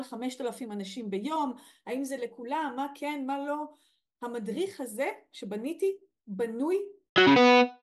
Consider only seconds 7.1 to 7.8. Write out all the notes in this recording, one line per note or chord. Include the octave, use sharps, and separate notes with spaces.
F#3
C#3
B3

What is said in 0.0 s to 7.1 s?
5,000 אנשים ביום, האם זה לכולם, מה כן, מה לא. המדריך הזה שבניתי בנוי